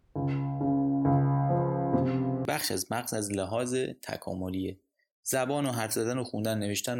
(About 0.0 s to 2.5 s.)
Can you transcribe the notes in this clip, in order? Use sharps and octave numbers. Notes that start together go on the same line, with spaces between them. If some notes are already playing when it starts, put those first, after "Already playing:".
C#2
C#3
C#2
F3
C3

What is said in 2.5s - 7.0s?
بخش از مغز از لحاظ تکاملیه زبان و حرف زدن و خوندن نوشتن